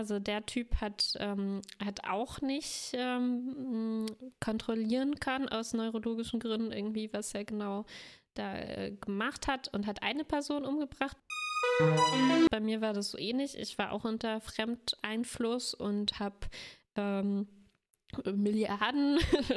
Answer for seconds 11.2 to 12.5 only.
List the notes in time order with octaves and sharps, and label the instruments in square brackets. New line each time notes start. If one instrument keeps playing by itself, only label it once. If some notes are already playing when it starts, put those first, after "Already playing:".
[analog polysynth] D#6
B4
D#3
B5
C4
E4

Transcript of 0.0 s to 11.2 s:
Also der Typ hat, ähm, hat auch nicht ähm, kontrollieren können aus neurologischen Gründen irgendwie, was er genau da äh, gemacht hat und hat eine Person umgebracht.